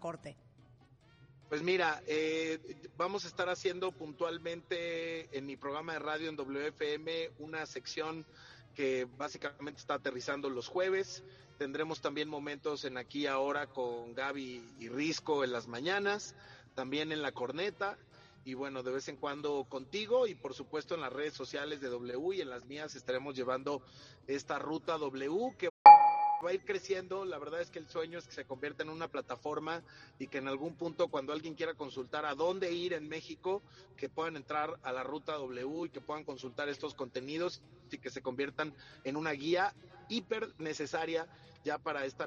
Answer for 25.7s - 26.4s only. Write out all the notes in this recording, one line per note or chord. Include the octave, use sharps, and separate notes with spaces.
G#5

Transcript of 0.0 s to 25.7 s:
corte? Pues mira, eh, vamos a estar haciendo puntualmente en mi programa de radio en WFM una sección que básicamente está aterrizando los jueves. Tendremos también momentos en aquí ahora con Gaby y Risco en las mañanas, también en la corneta y bueno, de vez en cuando contigo y por supuesto en las redes sociales de W y en las mías estaremos llevando esta ruta W que